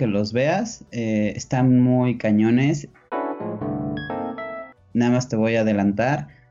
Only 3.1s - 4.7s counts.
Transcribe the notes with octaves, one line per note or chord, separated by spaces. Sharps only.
C#4 D4 E4 F#4 A4 B4
A2 F3 G#3
C2 G2 D3 A3
G#6
A#3 C4 D#4 A4
E5